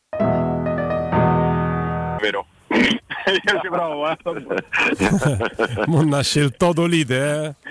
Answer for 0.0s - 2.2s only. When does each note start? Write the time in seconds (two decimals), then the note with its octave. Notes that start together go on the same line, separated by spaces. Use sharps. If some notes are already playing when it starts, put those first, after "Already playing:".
0.13 D#5
0.19 E2 B2 G#3 E5
0.66 D#5
0.78 D5
0.90 D#5
1.12 E2 B2 G#3